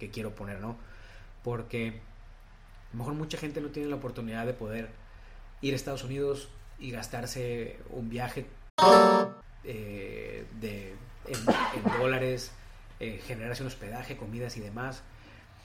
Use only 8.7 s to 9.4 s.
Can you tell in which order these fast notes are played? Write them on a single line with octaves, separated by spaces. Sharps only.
D#4 F#3 G3 A#3 A4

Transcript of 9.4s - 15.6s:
eh, de, en, en dólares, eh, generarse un hospedaje, comidas y demás,